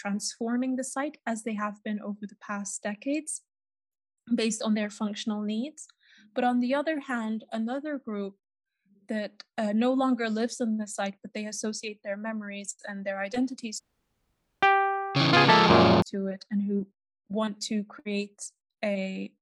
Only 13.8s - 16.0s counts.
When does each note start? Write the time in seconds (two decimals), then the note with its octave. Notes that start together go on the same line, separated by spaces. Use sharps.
14.62 G4
15.16 C#3 E3
15.33 C#3 B3 F4 G#4
15.48 F3 G#3 A#3 A4 E5
15.69 F#2 A#2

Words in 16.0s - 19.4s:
to it, and who want to create a